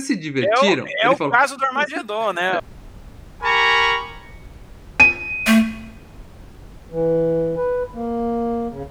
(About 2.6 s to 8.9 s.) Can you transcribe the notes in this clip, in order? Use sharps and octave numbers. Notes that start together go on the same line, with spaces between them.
G4 A#4 G#5 A#5 B5 C#6
D#7
A3
E3
B4
A#3
C#3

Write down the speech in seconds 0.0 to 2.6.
se divertiram? É Ele o falou, caso do Armagedon, né?